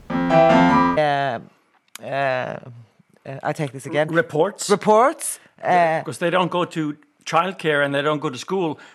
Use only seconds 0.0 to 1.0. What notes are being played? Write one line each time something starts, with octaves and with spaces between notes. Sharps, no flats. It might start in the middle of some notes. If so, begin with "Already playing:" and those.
F2
E3 E5 G5
F2 F5 A5
F2 B5 D6